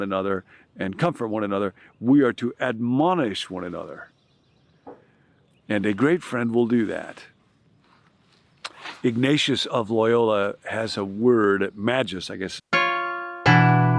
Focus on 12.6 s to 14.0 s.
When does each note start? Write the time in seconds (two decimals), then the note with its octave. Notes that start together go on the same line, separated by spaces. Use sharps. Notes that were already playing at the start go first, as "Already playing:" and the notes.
12.73 F4 C#5 F6
13.46 B2 E3 D4 E4